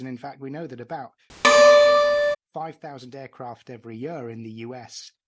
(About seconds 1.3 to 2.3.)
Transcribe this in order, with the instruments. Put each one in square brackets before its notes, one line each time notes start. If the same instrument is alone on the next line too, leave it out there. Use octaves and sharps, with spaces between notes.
[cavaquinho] D5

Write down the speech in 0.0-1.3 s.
And in fact, we know that about